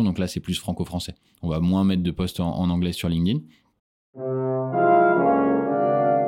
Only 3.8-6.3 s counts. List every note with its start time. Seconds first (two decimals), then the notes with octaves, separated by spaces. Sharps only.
4.17 C3
4.71 F3 F#3 G#3 E4 F4 F5
5.14 C#2 F#2 D3 A#3 C#4
5.65 G#1 C#3 D4 F#4 D5 F5